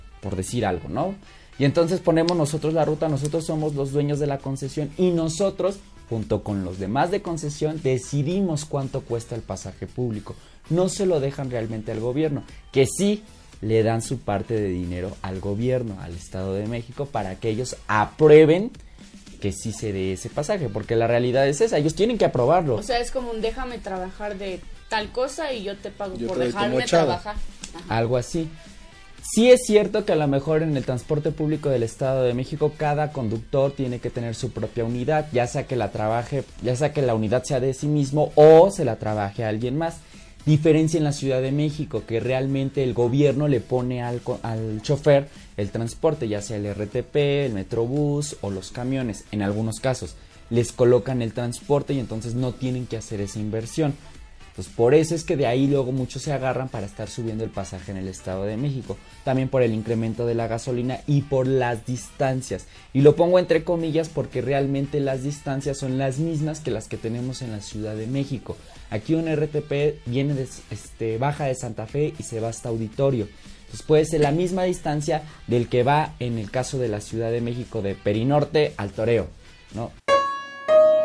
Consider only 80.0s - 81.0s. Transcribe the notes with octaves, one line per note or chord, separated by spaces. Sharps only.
C#5
D#5